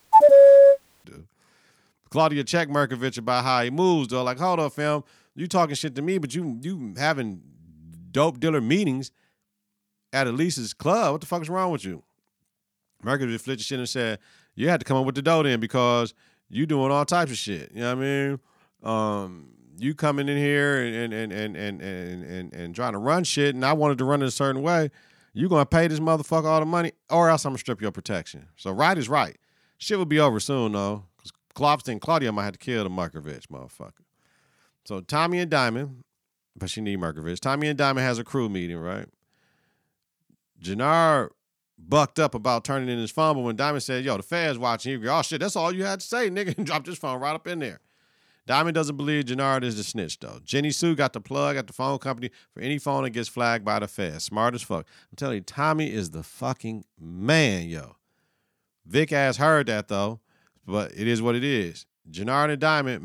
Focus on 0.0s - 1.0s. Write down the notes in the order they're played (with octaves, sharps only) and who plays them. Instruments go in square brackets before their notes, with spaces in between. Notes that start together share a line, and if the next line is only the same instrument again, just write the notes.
[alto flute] A5
D5
C#5